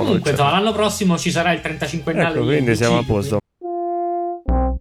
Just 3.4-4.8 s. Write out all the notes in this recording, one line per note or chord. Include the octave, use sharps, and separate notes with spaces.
F4
B1 C4